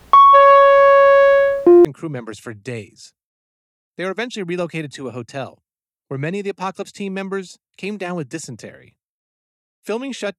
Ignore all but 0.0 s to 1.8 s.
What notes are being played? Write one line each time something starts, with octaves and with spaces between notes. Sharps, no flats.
C#6
C#5
F4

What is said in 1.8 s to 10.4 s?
and crew members for days. They were eventually relocated to a hotel, where many of the Apocalypse team members came down with dysentery. Filming shut